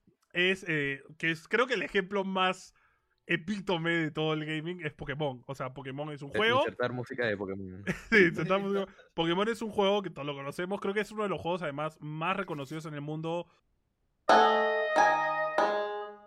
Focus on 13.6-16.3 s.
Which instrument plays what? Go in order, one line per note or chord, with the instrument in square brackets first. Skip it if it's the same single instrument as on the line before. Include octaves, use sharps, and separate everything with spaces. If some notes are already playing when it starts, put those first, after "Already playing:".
[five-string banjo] A3 F#5 G#5 [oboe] D#5
[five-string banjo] D#3 G#5
G#3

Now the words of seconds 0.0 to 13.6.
es eh, que es creo que el ejemplo más epítome de todo el gaming es Pokémon. O sea, Pokémon es un juego. Insertar música de Pokémon. Sí, intentamos- Pokémon es un juego que todos lo conocemos. Creo que es uno de los juegos, además, más reconocidos en el mundo